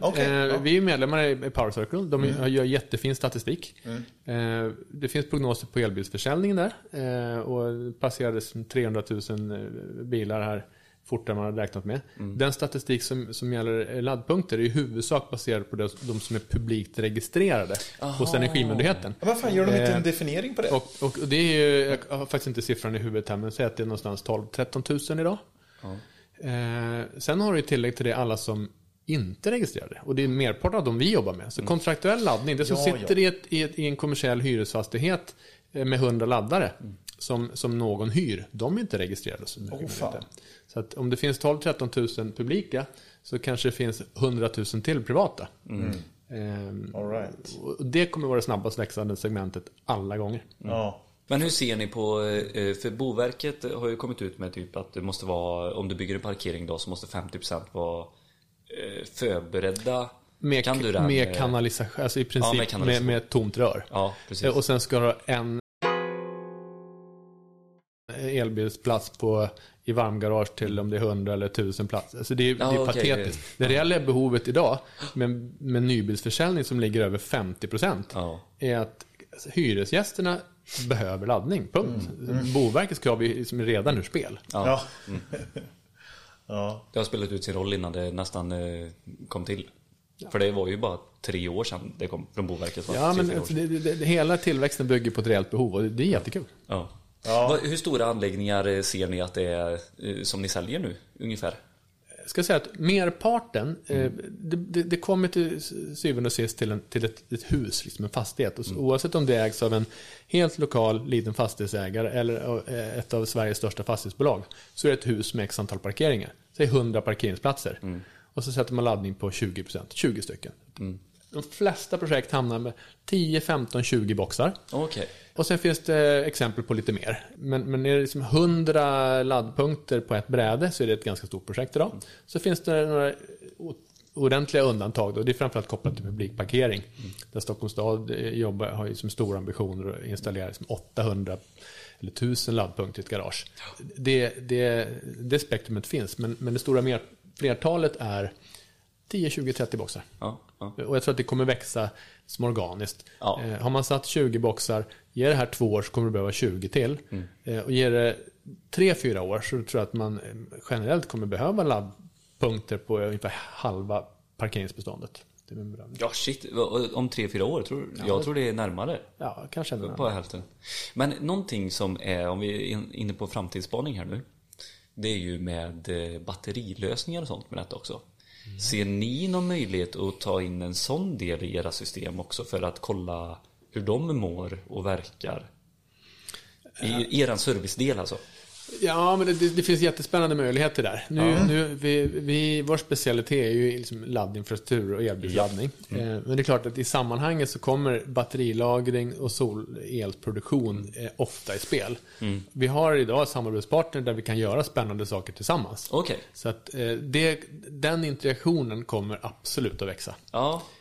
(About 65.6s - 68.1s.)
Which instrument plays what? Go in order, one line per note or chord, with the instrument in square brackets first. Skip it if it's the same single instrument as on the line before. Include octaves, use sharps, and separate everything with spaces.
[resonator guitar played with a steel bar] F3 C4 F#4 G#4 B4